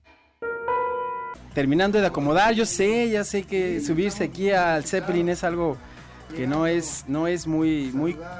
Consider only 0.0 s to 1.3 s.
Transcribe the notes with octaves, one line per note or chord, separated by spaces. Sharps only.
A#4
B4